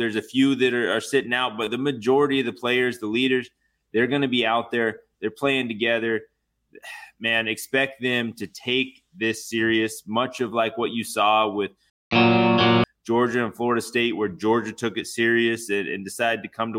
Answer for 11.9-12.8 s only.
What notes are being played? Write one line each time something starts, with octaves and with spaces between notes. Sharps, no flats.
A#2 F#3
A#2 F#3